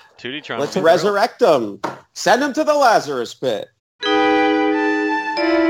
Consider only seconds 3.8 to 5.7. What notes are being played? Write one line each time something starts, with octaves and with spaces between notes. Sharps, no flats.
D#4 G#4 B4 G5
A5
E4 F4 D5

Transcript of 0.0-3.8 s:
2D Let's would be thrilled. resurrect him. Send him to the Lazarus pit.